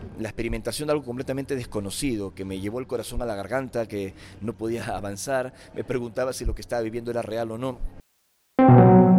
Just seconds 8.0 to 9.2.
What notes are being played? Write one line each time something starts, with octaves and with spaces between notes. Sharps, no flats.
C4
B2
F#3